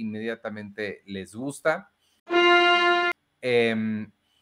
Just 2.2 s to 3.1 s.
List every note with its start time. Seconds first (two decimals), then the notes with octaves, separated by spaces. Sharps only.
2.34 F4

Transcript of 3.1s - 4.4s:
Em,